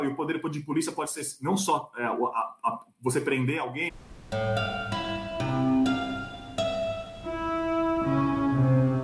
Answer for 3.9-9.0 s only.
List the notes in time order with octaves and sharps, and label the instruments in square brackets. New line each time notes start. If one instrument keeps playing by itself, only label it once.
[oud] A2
F5
E4
C3
F5
E5
[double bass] E4
C#3 C#4
C3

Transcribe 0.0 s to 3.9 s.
e o poder de polícia pode ser não só é, a, a, você prender alguém,